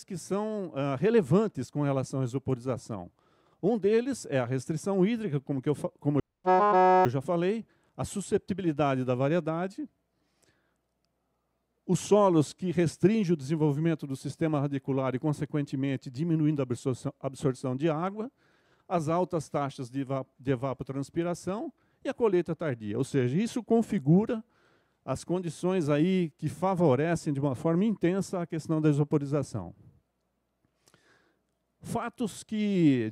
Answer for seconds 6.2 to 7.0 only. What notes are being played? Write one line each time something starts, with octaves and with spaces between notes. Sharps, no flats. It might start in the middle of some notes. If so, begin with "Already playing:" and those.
F#3
G#3
F#3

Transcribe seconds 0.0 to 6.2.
que são uh, relevantes com relação à isoporização. Um deles é a restrição hídrica, como, eu, como